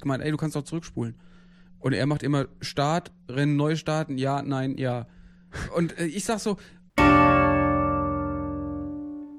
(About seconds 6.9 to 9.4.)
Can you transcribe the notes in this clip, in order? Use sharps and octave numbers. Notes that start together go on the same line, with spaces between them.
C2 F2 A#3 D4 G4 C#5 F5 A5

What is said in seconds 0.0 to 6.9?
gemeint, ey, du kannst doch zurückspulen. Und er macht immer Start, Rennen neu starten, ja, nein, ja. Und äh, ich sag so,